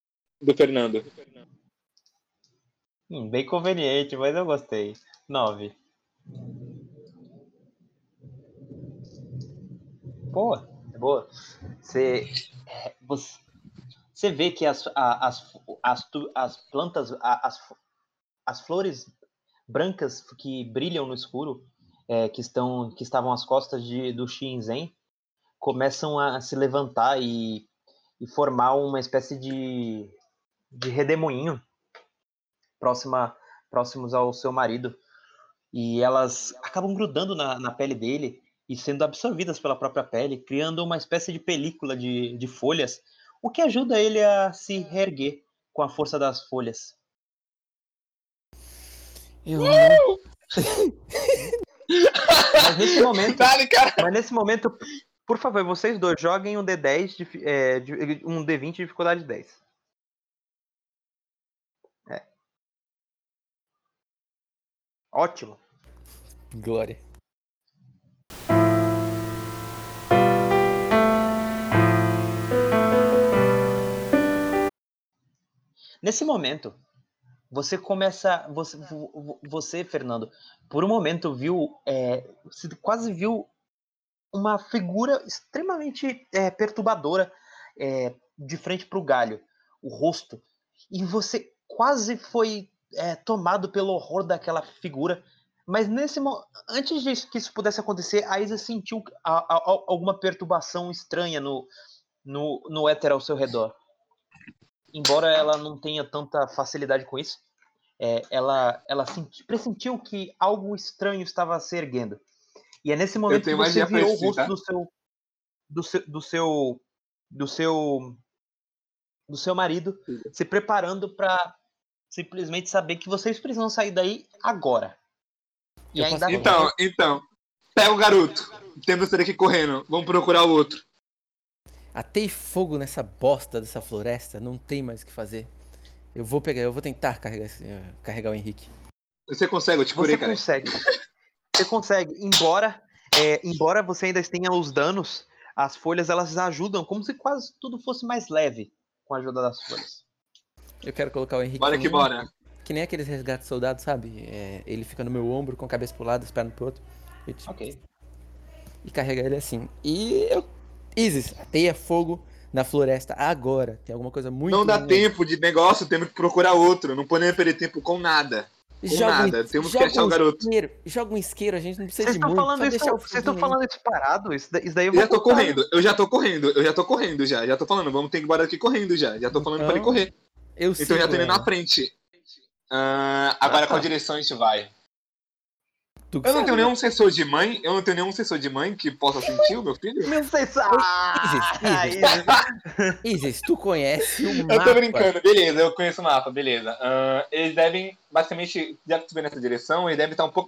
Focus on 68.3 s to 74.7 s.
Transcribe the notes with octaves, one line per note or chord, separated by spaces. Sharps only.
A2 F3 E4
B2 G3 F4
G4
A3
A2 F3
B3
A3
B3
B3
B2 G3
D4
G4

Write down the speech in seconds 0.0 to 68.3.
do Fernando. Hum, bem conveniente, mas eu gostei. 9. Boa, boa. Você, você, vê que as, as, as, as plantas, as, as flores brancas que brilham no escuro, é, que, estão, que estavam às costas de, do Shinzen, começam a se levantar e, e formar uma espécie de, de redemoinho próxima, próximos ao seu marido. E elas acabam grudando na, na pele dele e sendo absorvidas pela própria pele, criando uma espécie de película de, de folhas, o que ajuda ele a se reerguer com a força das folhas. Eu não. Mas nesse momento, Dale, mas nesse momento, por favor, vocês dois joguem um D10, de, é, de- um D20 de dificuldade 10. É. Ótimo. Glória.